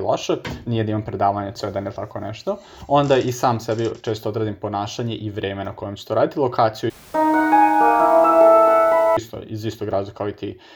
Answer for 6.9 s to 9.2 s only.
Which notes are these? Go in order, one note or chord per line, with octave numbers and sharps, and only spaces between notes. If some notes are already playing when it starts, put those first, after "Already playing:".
D#4
F#5
G#5
A#3
E4
E5
A4
F#5
B5